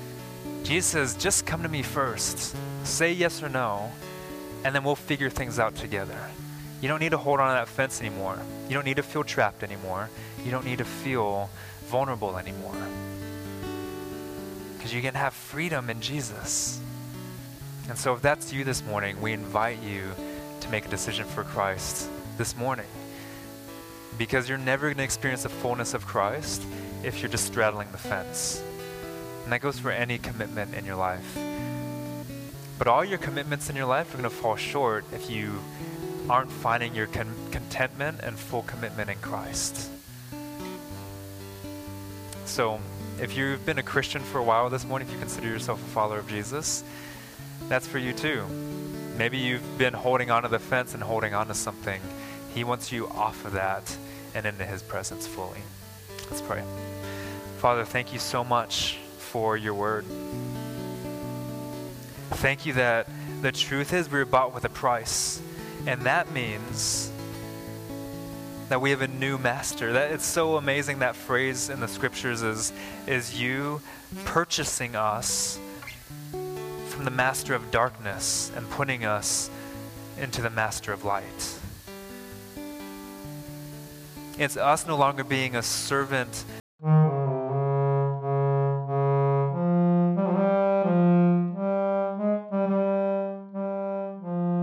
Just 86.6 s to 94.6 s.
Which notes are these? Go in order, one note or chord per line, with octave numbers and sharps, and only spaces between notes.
D#3
C#3
C3
C#3
C#3
C#3
F3
G3
F3
G3
F3
G3
G#3
G3
G3
G3
F3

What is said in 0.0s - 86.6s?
Jesus says, Just come to me first. Say yes or no, and then we'll figure things out together. You don't need to hold on to that fence anymore. You don't need to feel trapped anymore. You don't need to feel vulnerable anymore. Because you can have freedom in Jesus. And so, if that's you this morning, we invite you to make a decision for Christ this morning. Because you're never going to experience the fullness of Christ if you're just straddling the fence. And that goes for any commitment in your life. But all your commitments in your life are going to fall short if you aren't finding your con- contentment and full commitment in Christ. So, if you've been a Christian for a while this morning, if you consider yourself a follower of Jesus, that's for you too. Maybe you've been holding onto the fence and holding on to something. He wants you off of that and into His presence fully. Let's pray. Father, thank you so much for your word. Thank you that the truth is we were bought with a price. And that means that we have a new master. That it's so amazing that phrase in the scriptures is is you purchasing us from the master of darkness and putting us into the master of light. It's us no longer being a servant